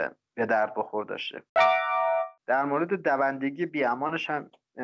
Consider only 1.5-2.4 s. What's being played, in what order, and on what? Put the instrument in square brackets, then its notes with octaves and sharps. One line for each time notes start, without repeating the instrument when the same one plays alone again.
[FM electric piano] E5 F#5 A#5 D6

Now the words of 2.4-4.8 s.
در مورد دوندگی بیامانش هم